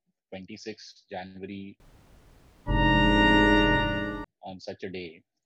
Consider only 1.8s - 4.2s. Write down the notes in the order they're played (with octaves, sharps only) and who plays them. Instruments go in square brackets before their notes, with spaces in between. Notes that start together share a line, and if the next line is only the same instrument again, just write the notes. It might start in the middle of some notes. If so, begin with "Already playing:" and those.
[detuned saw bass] F1 [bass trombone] G#2 [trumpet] D4 [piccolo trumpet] A#5